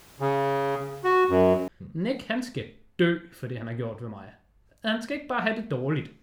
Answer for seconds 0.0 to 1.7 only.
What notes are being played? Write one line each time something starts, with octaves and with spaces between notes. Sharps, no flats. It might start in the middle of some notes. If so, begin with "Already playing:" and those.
C#3
F#4
F#2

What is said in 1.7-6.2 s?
Nick, han skal dø for det, han har gjort ved mig. Han skal ikke bare have det dårligt.